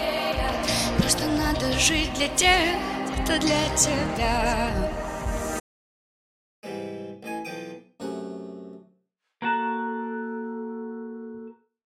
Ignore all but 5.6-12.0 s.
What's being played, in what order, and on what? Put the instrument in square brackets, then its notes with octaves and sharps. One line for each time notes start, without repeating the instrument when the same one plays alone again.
[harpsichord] G#2 C3 E3 G3 G#3
A1 E3 D#5 G#5
B1 E3 F3 G5 D6 D#6
F#2 C3 A3 F#5 G#5
[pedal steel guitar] A#3 F#4 A5 [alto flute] A4 [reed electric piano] A#5 F#6